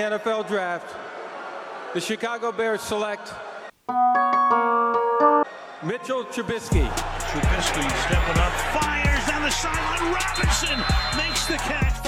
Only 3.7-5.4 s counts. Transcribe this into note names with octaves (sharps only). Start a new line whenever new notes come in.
B3
C#5
C#6
A#3
A#3
D4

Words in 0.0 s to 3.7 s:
NFL Draft, the Chicago Bears select